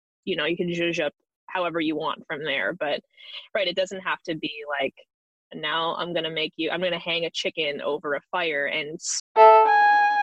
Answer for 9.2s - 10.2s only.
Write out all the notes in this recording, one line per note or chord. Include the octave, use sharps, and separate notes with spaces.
A4 E5
G#5